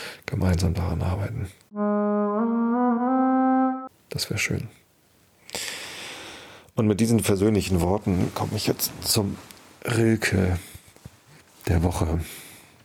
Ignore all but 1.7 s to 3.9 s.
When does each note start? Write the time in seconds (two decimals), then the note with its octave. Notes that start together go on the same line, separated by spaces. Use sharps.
1.74 G#3
2.41 A#3
2.75 B3
2.90 A#3
2.99 B3
3.08 C4